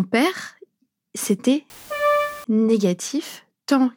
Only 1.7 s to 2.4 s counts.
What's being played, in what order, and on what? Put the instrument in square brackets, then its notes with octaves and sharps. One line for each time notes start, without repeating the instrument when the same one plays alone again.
[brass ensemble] D5